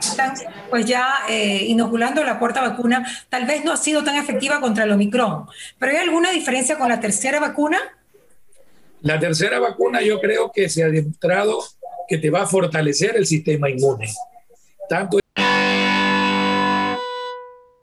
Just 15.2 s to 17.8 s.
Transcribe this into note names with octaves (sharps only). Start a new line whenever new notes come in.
G2 B3 B4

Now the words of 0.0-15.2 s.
que están pues ya eh, inoculando la cuarta vacuna, tal vez no ha sido tan efectiva contra el Omicron. ¿Pero hay alguna diferencia con la tercera vacuna? La tercera vacuna yo creo que se ha demostrado que te va a fortalecer el sistema inmune. Tanto